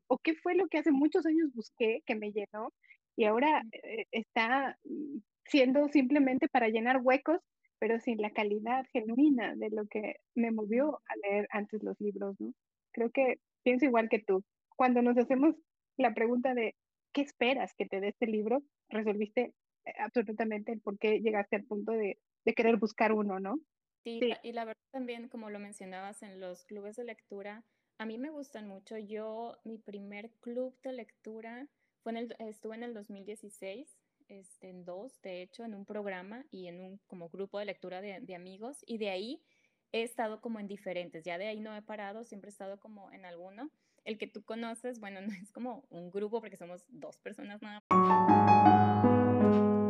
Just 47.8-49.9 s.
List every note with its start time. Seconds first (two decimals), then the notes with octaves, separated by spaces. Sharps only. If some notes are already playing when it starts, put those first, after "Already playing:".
47.91 F#3 C#6
48.10 A5
48.28 G#2 G#5
48.47 G#5
48.65 G#2 F#5
49.04 B3
49.40 G#3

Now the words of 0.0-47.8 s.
o qué fue lo que hace muchos años busqué que me llenó y ahora eh, está mm, siendo simplemente para llenar huecos, pero sin la calidad genuina de lo que me movió a leer antes los libros, ¿no? Creo que pienso igual que tú. Cuando nos hacemos la pregunta de ¿qué esperas que te dé este libro? Resolviste eh, absolutamente el por qué llegaste al punto de, de querer buscar uno, ¿no? Sí, y la verdad también, como lo mencionabas en los clubes de lectura, a mí me gustan mucho. Yo, mi primer club de lectura fue en el, estuve en el 2016, este, en dos, de hecho, en un programa y en un como grupo de lectura de, de amigos, y de ahí he estado como en diferentes, ya de ahí no he parado, siempre he estado como en alguno. El que tú conoces, bueno, no es como un grupo porque somos dos personas nada